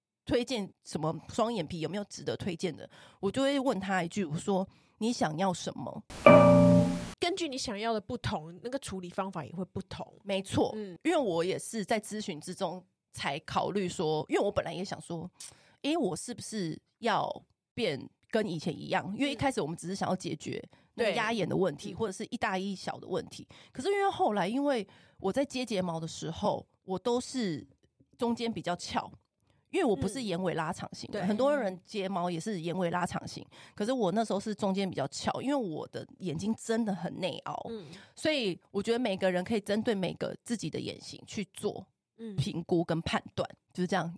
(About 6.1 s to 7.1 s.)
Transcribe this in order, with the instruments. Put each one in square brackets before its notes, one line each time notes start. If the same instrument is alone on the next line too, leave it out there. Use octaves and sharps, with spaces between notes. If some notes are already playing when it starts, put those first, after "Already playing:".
[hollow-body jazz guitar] F2 A#2 D5